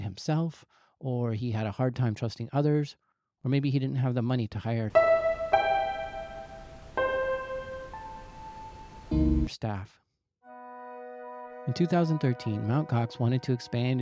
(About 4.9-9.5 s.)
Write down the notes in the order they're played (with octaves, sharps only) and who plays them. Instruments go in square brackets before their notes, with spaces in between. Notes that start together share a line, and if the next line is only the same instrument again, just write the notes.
[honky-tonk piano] E5
E5 G5
C5
[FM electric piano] A5
G1 C#2 E3 A#3 D#4